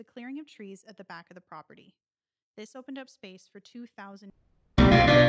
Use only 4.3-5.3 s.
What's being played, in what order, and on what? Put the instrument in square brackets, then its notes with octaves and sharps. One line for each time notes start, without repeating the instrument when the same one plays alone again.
[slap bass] B1 A3 [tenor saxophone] G3
[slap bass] C3 [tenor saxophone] F4
[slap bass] B2 [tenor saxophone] D4